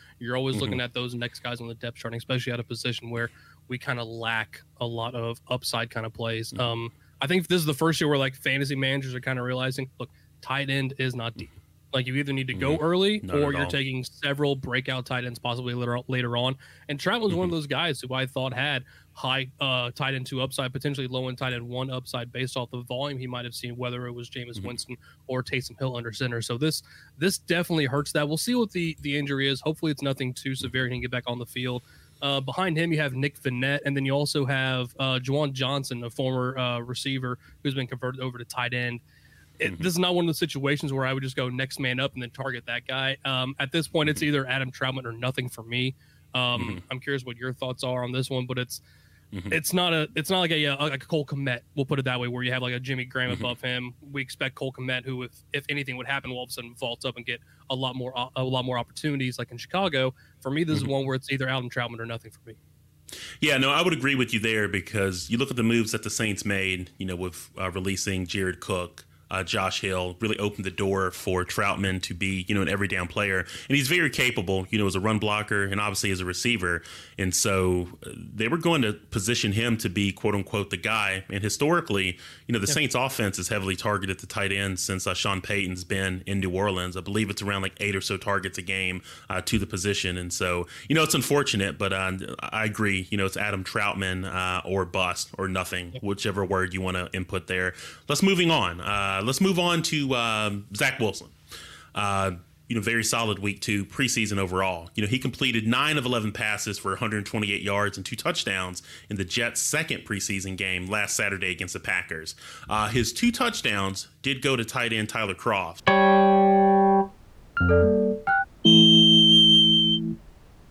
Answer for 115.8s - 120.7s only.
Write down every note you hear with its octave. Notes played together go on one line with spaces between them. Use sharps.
G3 C#5
F2 F6
A4 D5
G3 A#3
G5 F6 F#6
E3 A3 E4 G7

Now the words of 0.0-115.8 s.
You're always looking at those next guys on the depth chart, especially at a position where we kind of lack a lot of upside kind of plays. Um, I think this is the first year where like fantasy managers are kind of realizing, look, tight end is not deep. Like you either need to go early Not or you're all. taking several breakout tight ends possibly later, later on. And Trout was one of those guys who I thought had high uh, tight end two upside, potentially low end tight end one upside based off the volume he might have seen, whether it was Jameis Winston or Taysom Hill under center. So this this definitely hurts that. We'll see what the the injury is. Hopefully it's nothing too severe. He can get back on the field. Uh, behind him, you have Nick Vannett, and then you also have uh, Juwan Johnson, a former uh, receiver who's been converted over to tight end it, this is not one of the situations where I would just go next man up and then target that guy. Um, at this point, it's either Adam Trautman or nothing for me. Um, I'm curious what your thoughts are on this one, but it's it's not a it's not like a, uh like a Cole Kmet. We'll put it that way, where you have like a Jimmy Graham above him. We expect Cole Kmet, who if if anything would happen, will all of a sudden vault up and get a lot more a lot more opportunities, like in Chicago. For me, this is one where it's either Adam Trautman or nothing for me. Yeah, no, I would agree with you there because you look at the moves that the Saints made, you know, with uh, releasing Jared Cook, uh, Josh Hill, really opened the door for Trautman to be, you know, an every down player. And he's very capable, you know, as a run blocker and obviously as a receiver. And so uh, they were going to position him to be, quote unquote, the guy. And historically, you know, the Saints offense is heavily targeted to tight ends since uh, Sean Payton's been in New Orleans. I believe it's around like eight or so targets a game uh, to the position. And so, you know, it's unfortunate, but uh, I agree. You know, it's Adam Trautman uh, or bust or nothing, whichever word you want to input there. Let's moving on. Let's move on to um, Zach Wilson. Uh, you know, very solid week two preseason overall. You know, he completed nine of 11 passes for 128 yards and two touchdowns in the Jets' second preseason game last Saturday against the Packers. Uh, his two touchdowns did go to tight end Tyler Kroft.